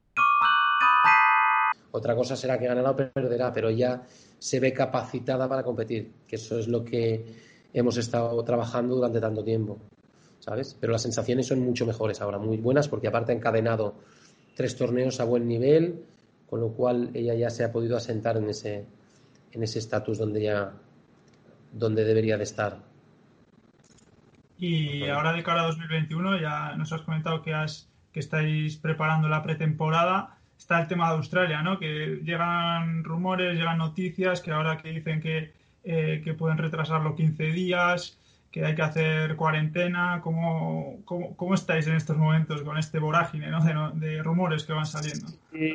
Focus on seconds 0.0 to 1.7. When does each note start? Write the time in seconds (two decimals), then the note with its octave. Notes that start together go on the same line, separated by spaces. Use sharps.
0.17 C#6 D6 F6 D#7
0.41 A#5 E6 F#6 G6 F#7
0.81 B5 D#6 F6 G6 A6 D#7
1.04 A5 A#5 G6 B6 C7 D#7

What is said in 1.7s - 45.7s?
Otra cosa será que ganará o perderá, pero ya se ve capacitada para competir, que eso es lo que hemos estado trabajando durante tanto tiempo, ¿sabes? Pero las sensaciones son mucho mejores ahora, muy buenas, porque aparte ha encadenado tres torneos a buen nivel, con lo cual ella ya se ha podido asentar en ese en ese estatus donde ya donde debería de estar. Y ahora de cara a 2021, ya nos has comentado que, has, que estáis preparando la pretemporada. Está el tema de Australia, ¿no? Que llegan rumores, llegan noticias que ahora que dicen que, eh, que pueden retrasarlo 15 días, que hay que hacer cuarentena. ¿Cómo, cómo, estáis en estos momentos con este vorágine ¿no? de, de rumores que van saliendo?